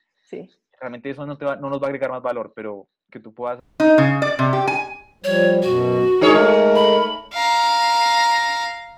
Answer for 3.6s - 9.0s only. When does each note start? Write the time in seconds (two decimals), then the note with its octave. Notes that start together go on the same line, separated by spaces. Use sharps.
3.80 D#4
3.98 C#3
4.22 D5
4.39 C3
4.53 G4
4.67 G#5
5.24 F3 G3 C#5
5.62 F#2 B2 F#4
6.21 G#3 D#4 G#4 A#4 C#5
6.34 A3
6.75 B5
7.34 F5 A#5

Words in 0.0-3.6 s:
Sí. Realmente eso no, te no nos va a agregar más valor, pero que tú puedas